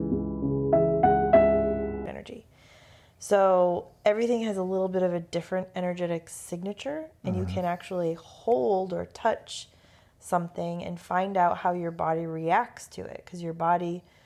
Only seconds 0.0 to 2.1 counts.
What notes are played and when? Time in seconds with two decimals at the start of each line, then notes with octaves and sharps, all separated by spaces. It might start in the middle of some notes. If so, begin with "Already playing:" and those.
Already playing: C#2 C#3 E3
0.12 C#2
0.42 C#3
0.73 E3 E5
1.03 C#2 F#5
1.33 C#2 E5